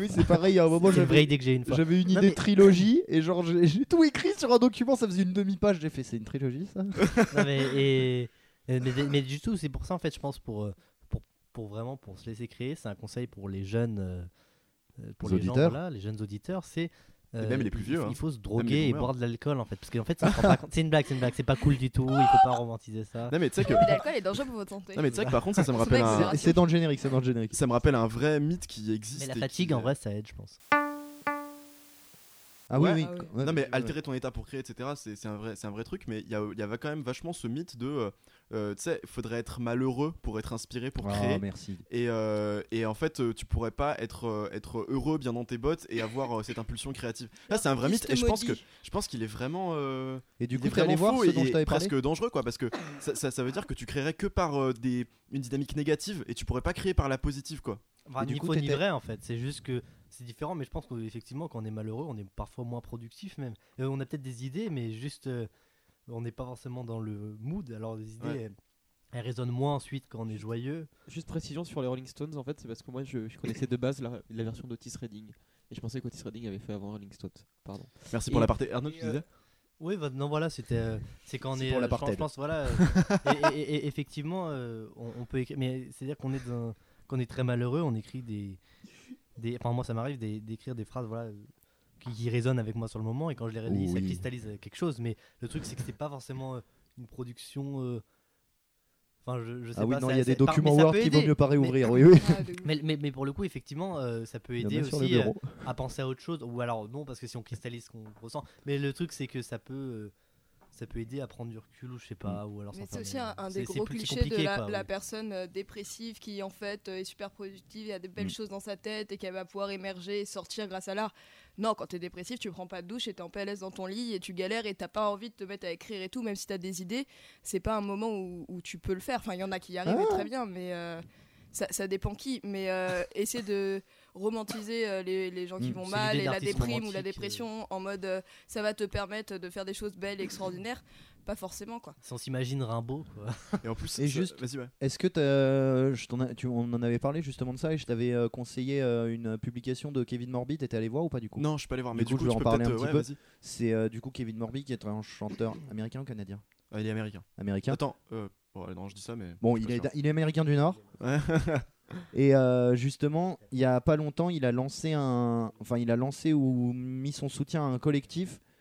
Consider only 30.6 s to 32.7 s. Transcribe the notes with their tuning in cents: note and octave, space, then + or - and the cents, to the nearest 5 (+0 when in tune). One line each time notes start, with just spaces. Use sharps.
D4 -10
D4 -20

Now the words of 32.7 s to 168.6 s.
Ah Ouais. oui, Ah oui. Non mais Ouais. altérer ton état pour créer etc c'est c'est un vrai c'est un vrai truc mais il y, a- il y avait quand même vachement ce mythe de euh, euh, tu sais faudrait être malheureux pour être inspiré pour Ah, créer. merci. et, euh, et en fait euh, tu pourrais pas être euh, être heureux bien dans tes bottes et avoir euh, cette impulsion créative. Là c'est un vrai mythe et je pense que je pense qu'il est vraiment euh, Et du il coup, vraiment voir faux ce dont et, je t'avais parlé presque dangereux quoi parce que ça, ça, ça veut dire que tu créerais que par euh, des une dynamique négative et tu pourrais pas créer par la positive quoi. Du ni coup, faux ni vrai en fait, c'est juste que c'est différent, mais je pense qu'effectivement quand on est malheureux, on est parfois moins productif même. Euh, on a peut-être des idées, mais juste euh, on n'est pas forcément dans le mood. Alors les idées, Ouais. elles, elles résonnent moins ensuite quand on est joyeux. Juste précision sur les Rolling Stones, en fait, c'est parce que moi je, je connaissais de base la, la version d'Otis Redding. Et je pensais qu'Otis Redding avait fait avant Rolling Stones. Pardon. merci Et- pour la partie Arnaud tu et, euh, disais Oui, bah, non voilà, c'était euh, c'est quand on est pour euh, je pense, je pense, voilà. euh, et, et- et- effectivement, euh, on, on peut écrire, mais c'est à dire qu'on est dans- qu'on est très malheureux, on écrit des des. Enfin moi ça m'arrive des- d'écrire des phrases voilà. Qui, résonnent avec moi sur le moment et quand je les réalise ça cristallise quelque chose mais le truc c'est que c'est pas forcément euh, une production euh, enfin je, je sais Ah oui, pas non, il y a des documents Word qui vaut mieux pas Mais- réouvrir. Oui, oui. Ah, mais, mais, mais pour le coup, effectivement, euh, ça peut aider aussi euh, à penser à autre chose. Ou alors, non, parce que si on cristallise ce qu'on ressent. Mais le truc, c'est que ça peut, euh, ça peut aider à prendre du recul ou je sais pas. Ou alors c'est aussi un, des gros clichés de la, quoi, la oui. personne euh, dépressive qui en fait euh, est super productive, il a des belles Mm. choses dans sa tête et qu'elle va pouvoir émerger et sortir grâce à l'art. Non, quand t'es dépressif, tu prends pas de douche et t'es en PLS dans ton lit et tu galères et t'as pas envie de te mettre à écrire et tout, même si t'as des idées, c'est pas un moment où, où tu peux le faire. Enfin, il y en a qui y arrivent Ah. très bien, mais euh, ça, ça dépend qui. Mais euh, essayer de romantiser euh, les, les gens qui Mm. vont mal et la déprime ou la romantique, dépression en mode euh, ça va te permettre de faire des choses belles et extraordinaires, pas forcément quoi. Si on s'imagine Rimbaud, quoi. et en plus Et juste- vas-y ouais Est-ce que t'as- je t'en a- tu, on en avait parlé justement de ça et je t'avais euh, conseillé euh, une publication de Kevin Morby. T'étais allé voir ou pas du coup? Non je peux aller voir Du mais coup, du coup je vais en parler un petit ouais, peu. C'est euh, du coup Kevin Morby qui est un chanteur américain ou canadien? Ah, il est américain Américain? attends euh, bon, non je dis ça mais Bon, il est, il est américain du Nord. Et euh, justement, il y a pas longtemps, il a lancé un, enfin, il a lancé ou mis son soutien à un collectif